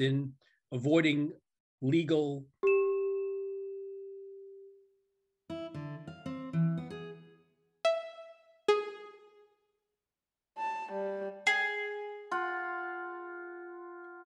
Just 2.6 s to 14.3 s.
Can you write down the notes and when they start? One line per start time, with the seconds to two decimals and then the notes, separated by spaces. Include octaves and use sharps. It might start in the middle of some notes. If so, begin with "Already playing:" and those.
2.63 G4 E7
5.50 E4
5.74 D3
6.07 F5
6.26 C4
6.53 E3
6.77 B3
6.90 G#4
7.85 E5
8.68 G#4
10.58 A5
10.92 G3
11.47 G#4
12.31 F4 F#5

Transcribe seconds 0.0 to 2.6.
in avoiding legal